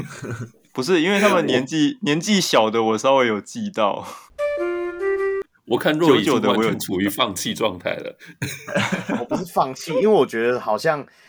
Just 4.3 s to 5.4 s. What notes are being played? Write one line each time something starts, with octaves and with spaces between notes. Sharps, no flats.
D5
F4
G4
G4